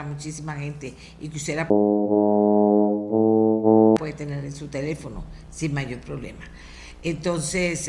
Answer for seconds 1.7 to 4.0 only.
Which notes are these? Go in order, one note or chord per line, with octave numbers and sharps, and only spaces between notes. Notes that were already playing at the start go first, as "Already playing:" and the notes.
Already playing: G#2
G#2
A2
A2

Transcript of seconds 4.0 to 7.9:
puede tener en su teléfono sin mayor problema. Entonces